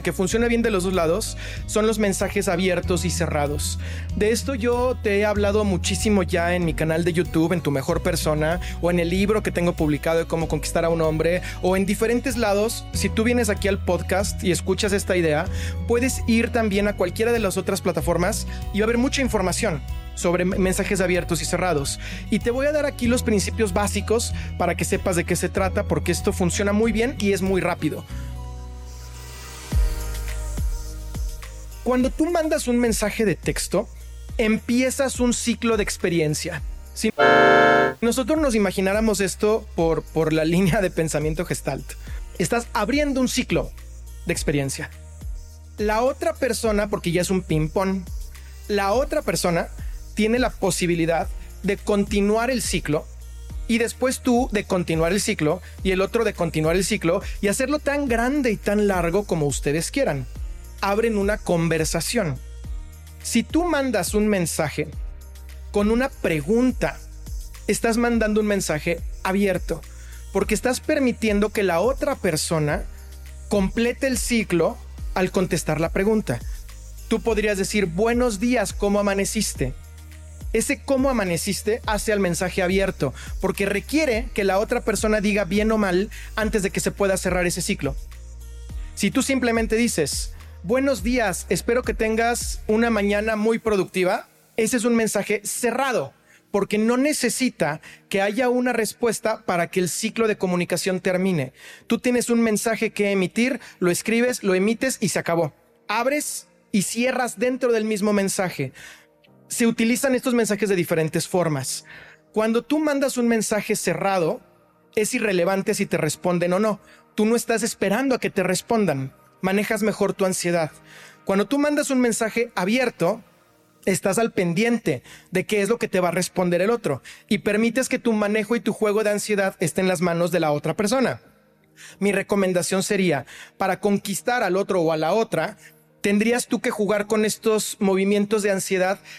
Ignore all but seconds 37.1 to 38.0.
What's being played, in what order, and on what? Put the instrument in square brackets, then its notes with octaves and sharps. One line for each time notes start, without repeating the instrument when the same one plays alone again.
[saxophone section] D#2 C3 A4 D5 F5